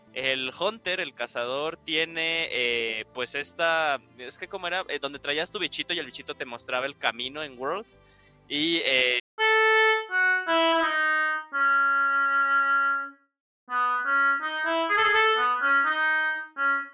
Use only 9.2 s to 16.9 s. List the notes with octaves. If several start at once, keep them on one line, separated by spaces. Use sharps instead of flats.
A4
F#4
E4
E4
D#4
C#4
B3
C#4
D#4
E4
G#4
A4
G#4
A4
B3
C#4
D#4
C#4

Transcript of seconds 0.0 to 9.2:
El Hunter, el cazador, tiene eh, pues esta, es que como era, eh, donde traías tu bichito y el bichito te mostraba el camino en World. Y